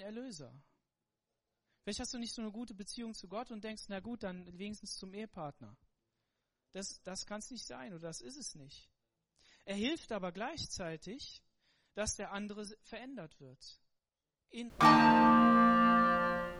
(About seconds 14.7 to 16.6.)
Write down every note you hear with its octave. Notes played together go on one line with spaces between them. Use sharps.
D#3 F3 A#3 D#4 D5 A5 D6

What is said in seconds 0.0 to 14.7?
Erlöser. Vielleicht hast du nicht so eine gute Beziehung zu Gott und denkst, na gut, dann wenigstens zum Ehepartner. Das, das kann es nicht sein oder das ist es nicht. Er hilft aber gleichzeitig, dass der andere verändert wird in